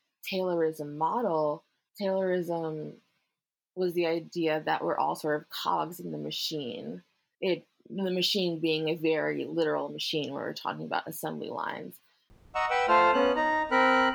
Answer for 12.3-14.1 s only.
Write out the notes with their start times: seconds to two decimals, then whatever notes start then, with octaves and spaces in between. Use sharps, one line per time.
12.55 D#5 F#5 A#5 C#6 E6
12.70 B4 F#5 G5 E6
12.88 A3 F4 C5 F6
13.14 B3 C#4 F#6
13.36 D#4 A#5
13.71 C4 A#4 B5 F#6